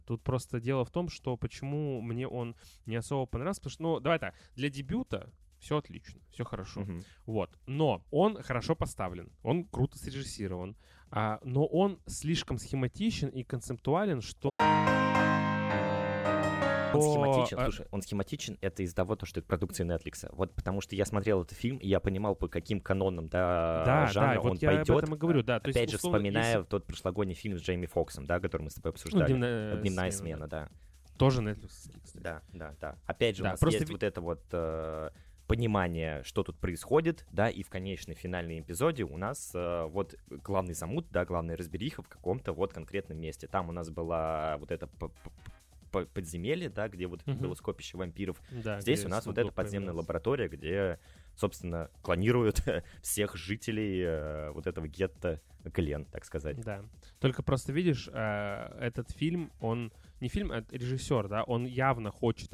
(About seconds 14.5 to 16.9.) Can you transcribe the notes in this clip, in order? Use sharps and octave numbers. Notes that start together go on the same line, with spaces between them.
G#2 D#3 A#4 A#5
C4 C5
G#2 D#3 C4 C5
G2 D#3
G2 D#3 D#4 D#5
D#4 D#5
C#4 C#5